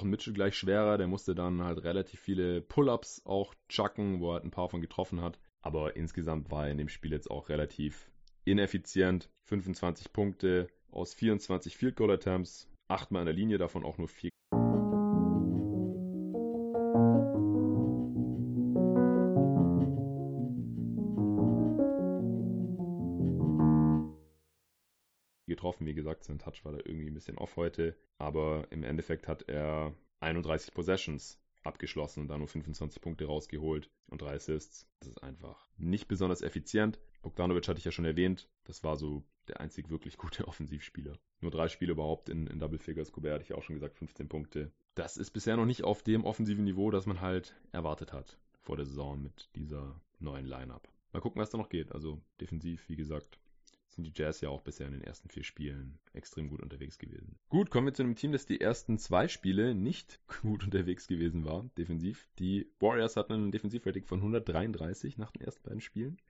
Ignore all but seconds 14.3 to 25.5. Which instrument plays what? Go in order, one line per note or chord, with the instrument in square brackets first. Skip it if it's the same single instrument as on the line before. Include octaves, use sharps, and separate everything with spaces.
[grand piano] A#1
G#3
G#3
F2
G#2
G#2
F#3
F#3
D#4
A#3
A#3
A#3
A#2
C#4
G#2
B3
B1
B2
B1
B1
B2
F#3
B3
F#3
C#3
F2
C#3
C#3
F4
B2
A#1
A#1
G#3
G#2
A#1
D#4
C#4
F#3
A#2
F#3
F3
F3
F2
F1
D#2
D#2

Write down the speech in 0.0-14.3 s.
ein Mitchell gleich schwerer. Der musste dann halt relativ viele Pull-ups auch chucken, wo er halt ein paar von getroffen hat. Aber insgesamt war er in dem Spiel jetzt auch relativ ineffizient. 25 Punkte aus 24 Field Goal Attempts, achtmal an der Linie, davon auch nur vier